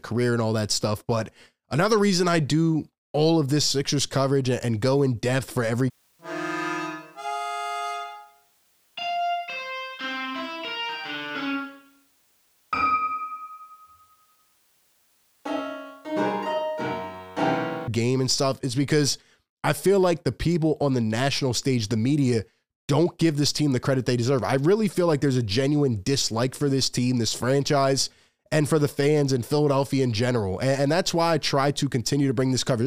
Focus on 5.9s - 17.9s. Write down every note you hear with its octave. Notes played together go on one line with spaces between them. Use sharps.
D#3 F3 E4
G#4 F5
F5
C5
C4
E4
A#4
G5
D3
C#4
D#6 D7
C#4 D#5 E5
D#4
F#3 G3 G#4 A#4 C5
D#5 A#5
F#2 F#3 A#4
B1 C3 E3 A#3 C#4 G5